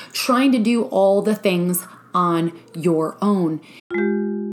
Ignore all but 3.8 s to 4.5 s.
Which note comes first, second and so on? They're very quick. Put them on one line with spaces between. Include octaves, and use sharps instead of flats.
F4 G#3 G4